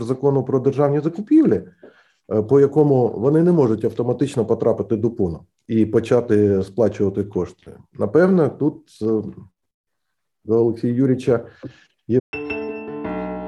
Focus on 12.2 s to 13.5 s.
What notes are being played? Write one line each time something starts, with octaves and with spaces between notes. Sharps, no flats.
D3 E7
A3 E7
A3
D3
B1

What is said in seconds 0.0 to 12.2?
закону про державні закупівлі, е, по якому вони не можуть автоматично потрапити до ПОНу і почати сплачувати кошти. Напевно, тут до Олексія Юрійовича є